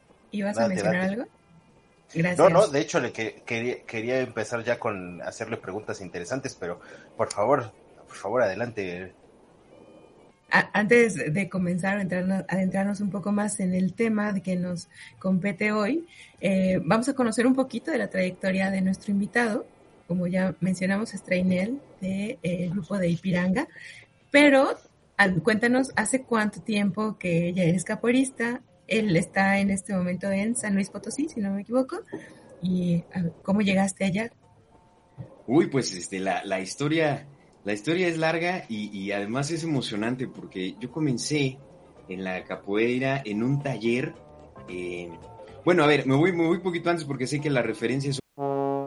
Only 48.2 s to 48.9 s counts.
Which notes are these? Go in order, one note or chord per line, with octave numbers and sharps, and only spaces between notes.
C#3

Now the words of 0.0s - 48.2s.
¿ibas a mencionar algo? No, no, de hecho le quería, empezar ya con hacerle preguntas interesantes, pero por favor, por favor, adelante. Antes de comenzar a adentrarnos, un poco más en el tema de que nos compete hoy, eh, vamos a conocer un poquito de la trayectoria de nuestro invitado. Como ya mencionamos, es trainel del eh, grupo de Ipiranga, pero cuéntanos hace cuánto tiempo que ya eres capoeirista, él está en este momento en San Luis Potosí, si no me equivoco. ¿Y cómo llegaste allá? Uy, pues este, la, la historia, la historia es larga y, además es emocionante porque yo comencé en la capoeira en un taller. Eh, bueno, a ver, me voy, me voy poquito antes porque sé que la referencia es